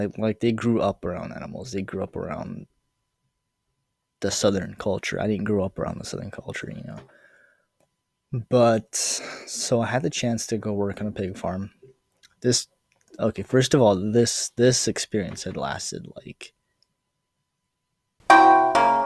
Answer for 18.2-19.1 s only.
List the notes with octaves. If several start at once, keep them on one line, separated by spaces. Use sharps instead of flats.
C3 E4 F#4 G5
C#3 A#3